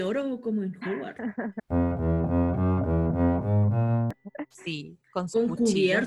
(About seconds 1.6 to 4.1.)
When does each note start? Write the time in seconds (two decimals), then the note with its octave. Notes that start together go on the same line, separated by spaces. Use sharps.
1.71 F2
1.99 E2
2.29 F2
2.57 F#2
2.85 E2
3.14 F2
3.43 G#2
3.72 A#2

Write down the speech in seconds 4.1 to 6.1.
Sí, con con cuchillos